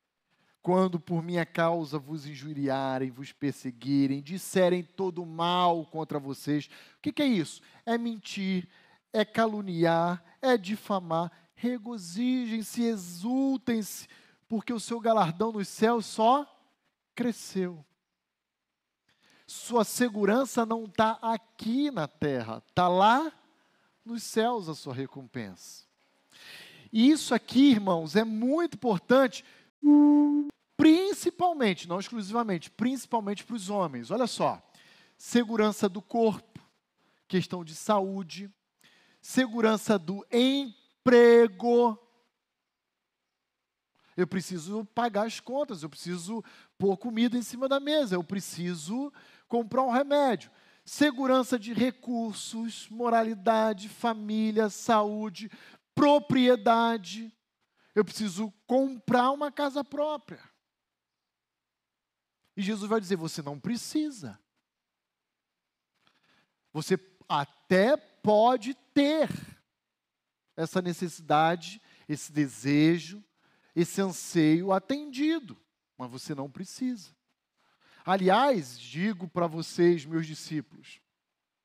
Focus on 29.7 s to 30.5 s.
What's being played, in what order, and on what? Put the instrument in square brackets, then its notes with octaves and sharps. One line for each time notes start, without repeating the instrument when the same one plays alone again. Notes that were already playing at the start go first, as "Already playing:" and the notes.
[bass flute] D4